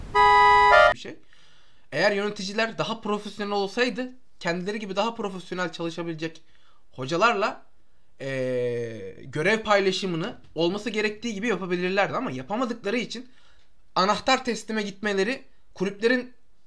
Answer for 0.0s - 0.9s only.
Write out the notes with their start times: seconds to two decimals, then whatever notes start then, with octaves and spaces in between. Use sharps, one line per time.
0.15 G#4 B5
0.71 D5 D#5 F5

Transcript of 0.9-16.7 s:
bir şey. Eğer yöneticiler daha profesyonel olsaydı, kendileri gibi daha profesyonel çalışabilecek hocalarla e, görev paylaşımını olması gerektiği gibi yapabilirlerdi ama yapamadıkları için anahtar teslime gitmeleri kulüplerin